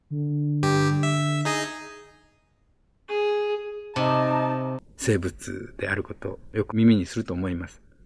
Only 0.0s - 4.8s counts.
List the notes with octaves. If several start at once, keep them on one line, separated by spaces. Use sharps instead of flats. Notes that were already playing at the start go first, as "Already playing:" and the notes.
D3
G2 G4
E5
D#4 G#4 D#5
G#4
C3 D#4 A5